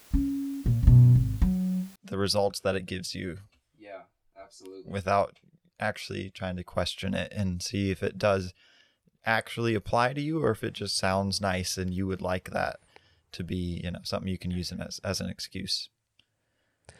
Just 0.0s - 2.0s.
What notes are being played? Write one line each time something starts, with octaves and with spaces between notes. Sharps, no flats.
C#4
A#2
F#2 B2
G#1
F#3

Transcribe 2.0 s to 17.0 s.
the results that it gives you Yeah, absolutely. without actually trying to question it and see if it does actually apply to you or if it just sounds nice and you would like that to be you know something you can use in as, as an excuse